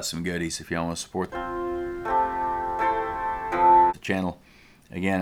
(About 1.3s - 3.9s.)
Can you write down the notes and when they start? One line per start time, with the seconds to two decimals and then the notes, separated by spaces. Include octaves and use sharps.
1.32 C4 F4 C5
2.05 A3 C4 G4
2.79 A3 E4 A4 C5
3.52 F3 C4 E4 B4